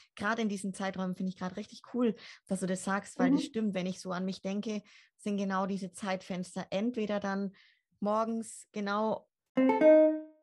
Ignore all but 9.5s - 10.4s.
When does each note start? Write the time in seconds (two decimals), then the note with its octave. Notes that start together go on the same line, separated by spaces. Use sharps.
9.57 C4
9.69 A4
9.81 D#4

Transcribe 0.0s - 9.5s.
gerade in diesen Zeiträumen finde ich gerade richtig cool, dass du das sagst, weil mhm. das stimmt, wenn ich so an mich denke, sind genau diese Zeitfenster entweder dann morgens genau